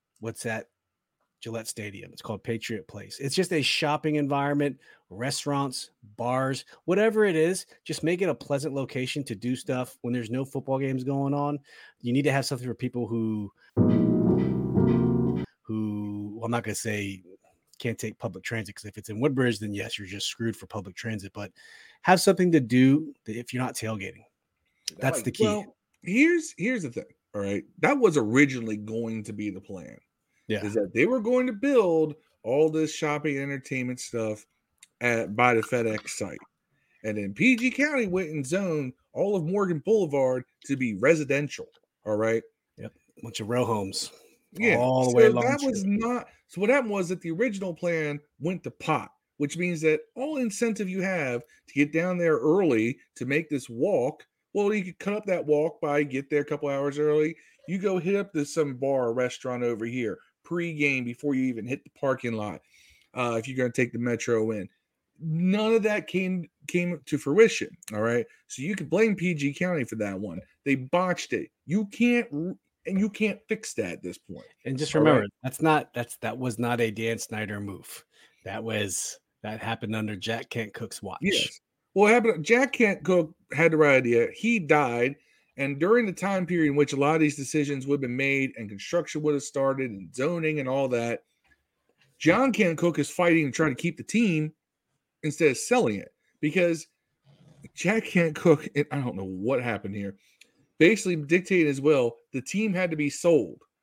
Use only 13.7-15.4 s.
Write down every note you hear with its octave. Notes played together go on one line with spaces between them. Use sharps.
B1 A#2 F3 G#3 B3 D#4
E4
F#4
F4
D2 C3 E3 G3 F#4
D2 C3 F3 A#3 F#4
F4
F#4
D3 F#3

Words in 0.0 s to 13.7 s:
what's that Gillette Stadium. It's called Patriot Place. It's just a shopping environment, restaurants, bars, whatever it is. Just make it a pleasant location to do stuff when there's no football games going on. You need to have something for people who,